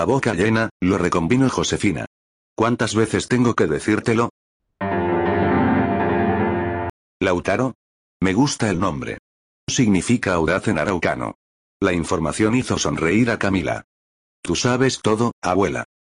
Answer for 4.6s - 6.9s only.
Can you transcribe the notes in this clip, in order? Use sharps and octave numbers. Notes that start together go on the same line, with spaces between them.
G2
F2
F2
E2
G2
F2
D3
C3
A#2
A2
G2
E2
F2
G2
A2
A2
F2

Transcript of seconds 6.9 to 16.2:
Lautaro. Me gusta el nombre. Significa audaz en araucano. La información hizo sonreír a Camila. Tú sabes todo, abuela.